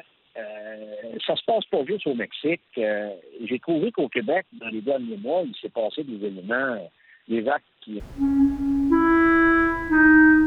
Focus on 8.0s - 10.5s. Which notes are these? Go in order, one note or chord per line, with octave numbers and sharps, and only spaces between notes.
C#4
C#4
E4
D#4